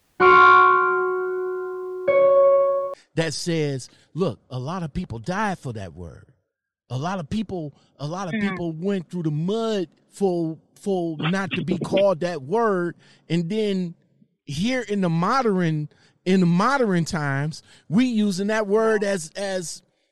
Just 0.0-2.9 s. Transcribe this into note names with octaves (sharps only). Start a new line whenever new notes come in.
F#4 C6 C#6 F6 D7
C#5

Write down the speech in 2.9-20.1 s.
that says, look, a lot of people died for that word. A lot of people, a lot of mm-hmm. people went through the mud for for not to be called that word. And then here in the modern in the modern times, we using that word as as